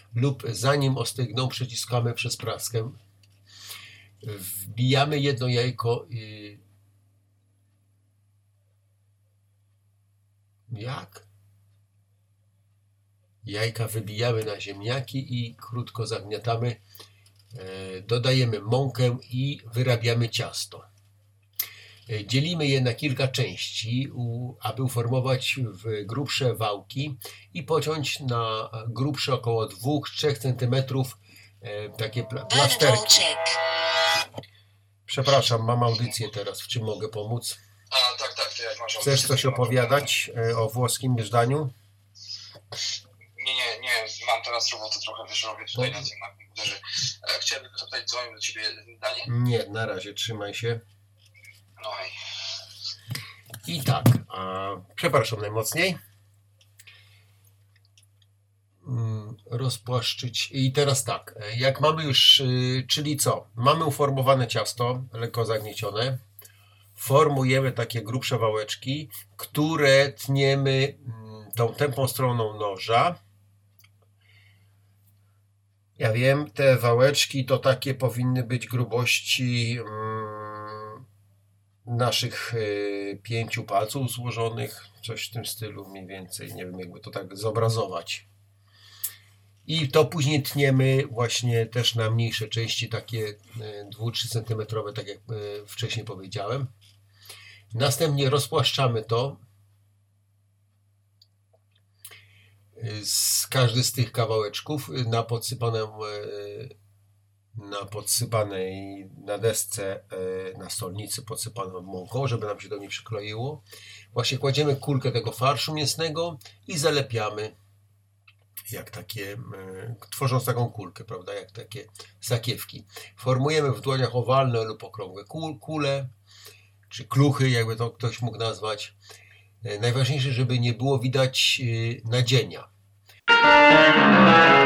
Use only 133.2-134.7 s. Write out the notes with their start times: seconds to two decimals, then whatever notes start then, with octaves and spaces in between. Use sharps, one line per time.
133.29 A#4
133.44 D4
133.70 D#3
133.96 C#2
134.12 C2
134.26 E3
134.44 C#3